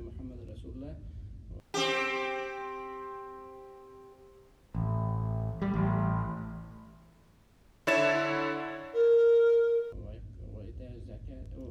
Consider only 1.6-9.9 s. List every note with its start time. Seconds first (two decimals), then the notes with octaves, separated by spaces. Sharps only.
1.74 C4 G4
4.75 A1
5.62 G3
5.74 A1
7.87 D3 E4 C#5 A6 E7
8.93 A#4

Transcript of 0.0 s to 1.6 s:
محمد رسول الله